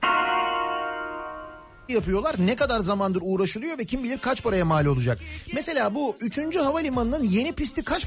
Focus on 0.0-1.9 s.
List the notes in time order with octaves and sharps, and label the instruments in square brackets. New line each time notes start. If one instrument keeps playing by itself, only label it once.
[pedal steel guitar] D#4 F4 F#4 A#4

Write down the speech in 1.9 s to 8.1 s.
yapıyorlar. Ne kadar zamandır uğraşılıyor ve kim bilir kaç paraya mal olacak. Mesela bu üçüncü havalimanının yeni pisti kaç